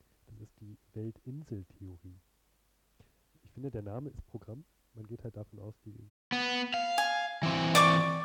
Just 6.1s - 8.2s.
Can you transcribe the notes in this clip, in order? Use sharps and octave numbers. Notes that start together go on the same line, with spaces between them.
B3
F5
G#5
E3 C4
D5 C#6 D6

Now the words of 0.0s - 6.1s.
Das ist die Weltinseltheorie. Ich finde, der Name ist Programm. Man geht halt davon aus, die,